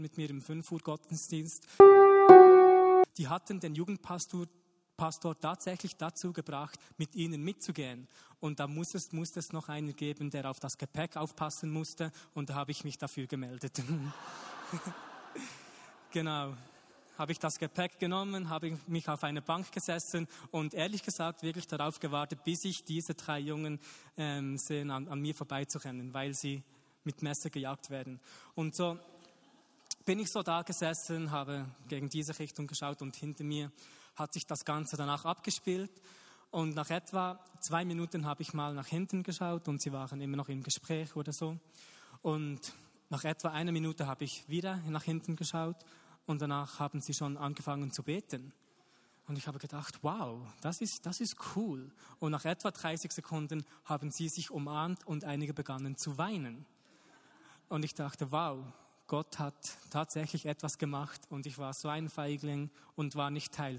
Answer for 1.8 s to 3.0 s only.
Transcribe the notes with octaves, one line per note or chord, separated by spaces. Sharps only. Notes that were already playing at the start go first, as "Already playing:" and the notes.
Already playing: G4
F#4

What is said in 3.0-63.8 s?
Die hatten den Jugendpastor Pastor tatsächlich dazu gebracht, mit ihnen mitzugehen. Und da muss es, muss es noch einen geben, der auf das Gepäck aufpassen musste. Und da habe ich mich dafür gemeldet. genau. Habe ich das Gepäck genommen, habe mich auf eine Bank gesessen und ehrlich gesagt wirklich darauf gewartet, bis ich diese drei Jungen ähm, sehen, an, an mir vorbeizurennen, weil sie mit Messer gejagt werden. Und so bin ich so da gesessen, habe gegen diese Richtung geschaut und hinter mir hat sich das Ganze danach abgespielt. Und nach etwa zwei Minuten habe ich mal nach hinten geschaut und sie waren immer noch im Gespräch oder so. Und nach etwa einer Minute habe ich wieder nach hinten geschaut und danach haben sie schon angefangen zu beten. Und ich habe gedacht, wow, das ist, das ist cool. Und nach etwa 30 Sekunden haben sie sich umarmt und einige begannen zu weinen. Und ich dachte, wow, Gott hat tatsächlich etwas gemacht und ich war so ein Feigling und war nicht Teil